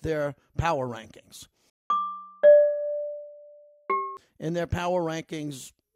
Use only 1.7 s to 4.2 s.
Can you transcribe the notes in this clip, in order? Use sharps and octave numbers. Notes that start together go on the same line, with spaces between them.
D6
D5
G4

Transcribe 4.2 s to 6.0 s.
And their power rankings